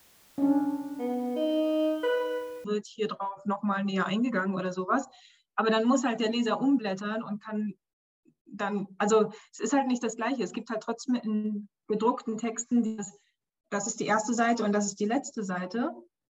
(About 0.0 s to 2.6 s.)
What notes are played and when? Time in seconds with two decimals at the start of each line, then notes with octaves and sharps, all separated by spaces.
0.38 C#4 D4
0.99 B3
1.36 D#4
2.03 B4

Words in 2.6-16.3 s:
wird hier drauf nochmal näher eingegangen oder sowas, aber dann muss halt der Leser umblättern und kann dann, also es ist halt nicht das Gleiche. Es gibt halt trotzdem in gedruckten Texten dieses, das ist die erste Seite und das ist die letzte Seite.